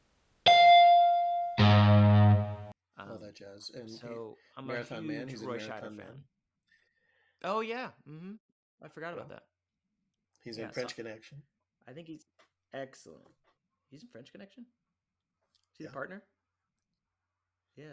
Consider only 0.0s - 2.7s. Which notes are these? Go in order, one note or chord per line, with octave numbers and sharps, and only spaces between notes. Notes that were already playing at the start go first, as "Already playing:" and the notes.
F5
G#2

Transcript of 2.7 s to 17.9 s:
Um, all that jazz. And he- so I'm Marathon a Man, he's Roy Marathon Scheider Man. fan. Oh yeah, hmm I forgot about Yeah. that. he's yeah, in French so- Connection. I think he's excellent. He's in French Connection. Is he Yeah. the partner? Yeah,